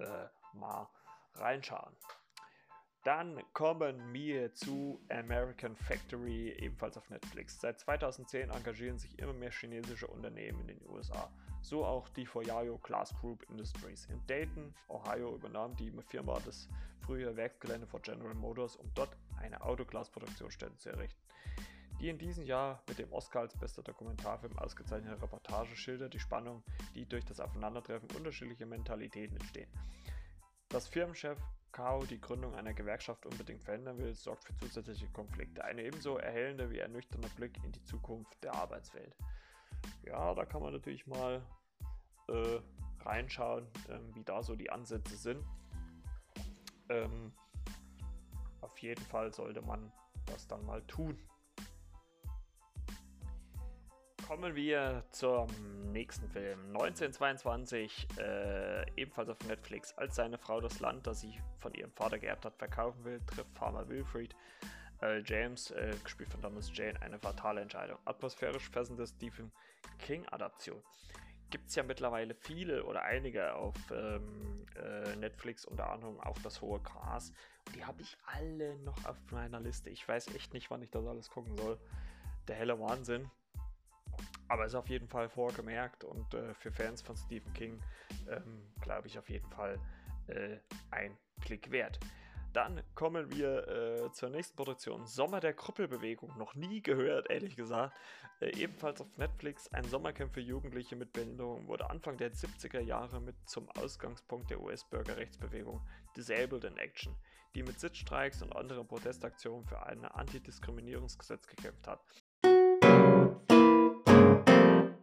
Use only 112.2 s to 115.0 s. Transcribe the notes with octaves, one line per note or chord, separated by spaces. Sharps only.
F#4
C2 C#3 F#3 G3 A#3 B4
A#3 E4 B4
C2 G2 C#3 G#3 A#3 G#4
F3 G3 A3 A#3 C4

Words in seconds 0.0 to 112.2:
mal reinschauen. Dann kommen wir zu American Factory, ebenfalls auf Netflix. Seit 2010 engagieren sich immer mehr chinesische Unternehmen in den USA. So auch die Foyayo Glass Group Industries. In Dayton, Ohio übernahm die Firma das frühere Werksgelände von General Motors, um dort eine Autoglasproduktionsstätte zu errichten. Die in diesem Jahr mit dem Oscar als bester Dokumentarfilm ausgezeichnete Reportage schildert die Spannung, die durch das Aufeinandertreffen unterschiedlicher Mentalitäten entstehen. Das Firmenchef Kao die Gründung einer Gewerkschaft unbedingt verhindern will, sorgt für zusätzliche Konflikte. Eine ebenso erhellende wie ernüchternder Blick in die Zukunft der Arbeitswelt. Ja, da kann man natürlich mal äh, reinschauen, ähm, wie da so die Ansätze sind. Ähm, auf jeden Fall sollte man das dann mal tun. Kommen wir zum nächsten Film. 1922, äh, ebenfalls auf Netflix. Als seine Frau das Land, das sie von ihrem Vater geerbt hat, verkaufen will, trifft Farmer Wilfried äh, James, äh, gespielt von Thomas Jane, eine fatale Entscheidung. Atmosphärisch fessende Stephen King-Adaption. Gibt es ja mittlerweile viele oder einige auf ähm, äh, Netflix, unter anderem auch das hohe Gras. Und die habe ich alle noch auf meiner Liste. Ich weiß echt nicht, wann ich das alles gucken soll. Der helle Wahnsinn. Aber ist auf jeden Fall vorgemerkt und äh, für Fans von Stephen King ähm, glaube ich auf jeden Fall äh, ein Klick wert. Dann kommen wir äh, zur nächsten Produktion. Sommer der Krüppelbewegung. Noch nie gehört, ehrlich gesagt. Äh, ebenfalls auf Netflix. Ein Sommercamp für Jugendliche mit Behinderung wurde Anfang der 70er Jahre mit zum Ausgangspunkt der US-Bürgerrechtsbewegung Disabled in Action, die mit Sitzstreiks und anderen Protestaktionen für ein Antidiskriminierungsgesetz gekämpft hat.